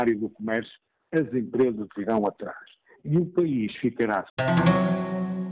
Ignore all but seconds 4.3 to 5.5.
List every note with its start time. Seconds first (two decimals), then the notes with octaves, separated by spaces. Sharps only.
4.38 C3
4.48 F3
4.57 E2
4.66 F#3